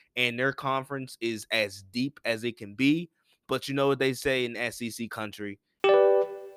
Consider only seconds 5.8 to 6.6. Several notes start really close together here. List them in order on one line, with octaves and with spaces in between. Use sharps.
G4 D5 B4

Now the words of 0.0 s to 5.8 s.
and their conference is as deep as it can be. But you know what they say in SEC country,